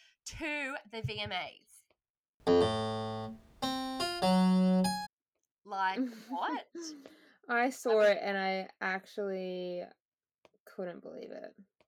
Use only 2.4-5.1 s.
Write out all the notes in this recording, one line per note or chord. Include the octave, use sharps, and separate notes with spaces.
F2
A2
C4
F4
F#3
G#5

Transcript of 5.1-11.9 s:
Like what? I saw it and I actually couldn't believe it.